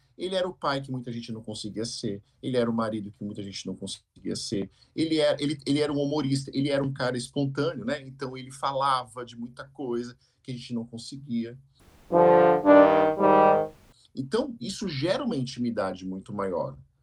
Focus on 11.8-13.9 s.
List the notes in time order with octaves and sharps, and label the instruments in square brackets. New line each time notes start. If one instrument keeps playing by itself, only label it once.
[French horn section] G2 D3 F3
G2 D#3 D4
G#2 D#3 G3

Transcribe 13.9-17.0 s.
Então isso gera uma intimidade muito maior.